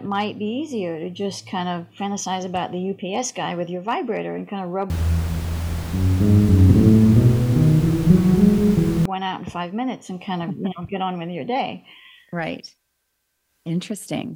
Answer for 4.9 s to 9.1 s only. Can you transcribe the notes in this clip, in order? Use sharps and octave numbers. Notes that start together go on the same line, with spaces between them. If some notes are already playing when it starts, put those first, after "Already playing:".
Already playing: E2
F#2
G#2
F#2
B2
A2
B2
D#3
E3
F#3
G#3
G#3
E3